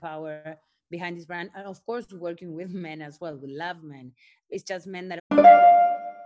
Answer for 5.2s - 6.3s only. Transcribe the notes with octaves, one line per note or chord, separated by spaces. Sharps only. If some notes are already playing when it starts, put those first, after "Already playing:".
D4
D5
F5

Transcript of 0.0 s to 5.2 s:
power behind this brand. And of course working with men as well. We love men. It's just men that